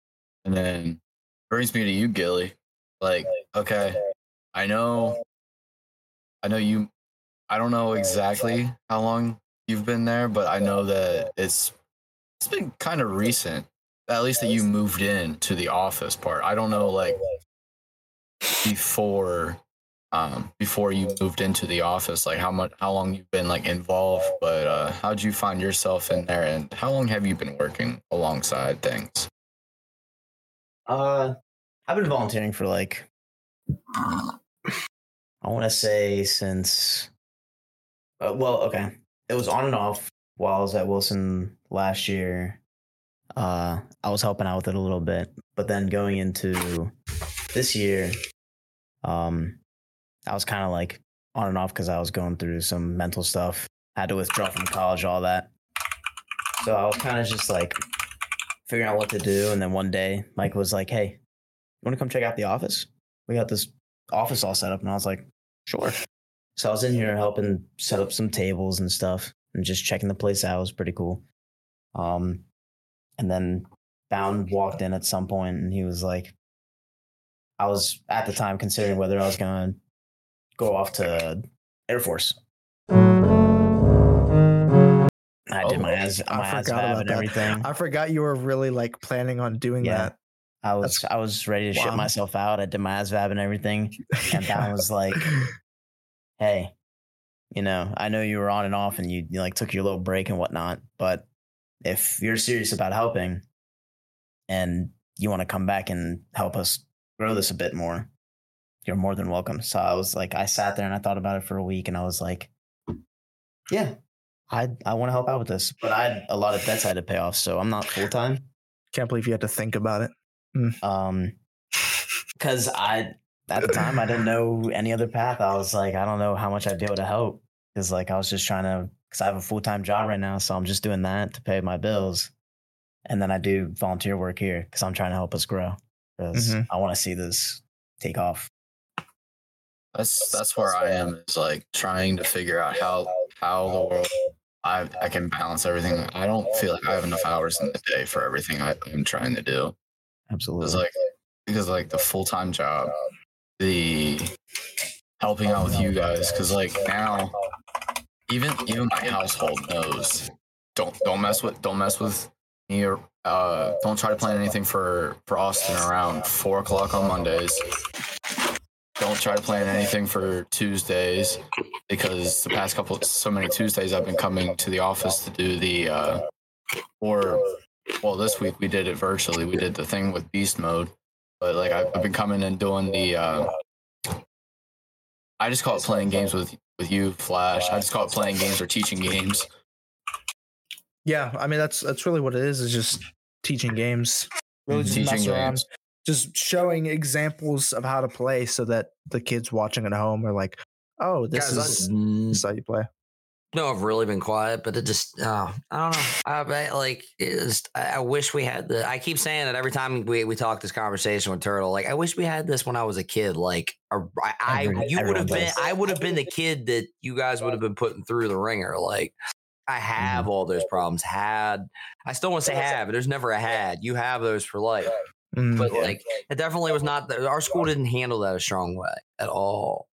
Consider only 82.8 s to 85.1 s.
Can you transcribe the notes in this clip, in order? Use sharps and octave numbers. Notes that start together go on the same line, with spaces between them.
A2 F#3
F#1 A3
G#1 C#2
D#3
C#3 F#3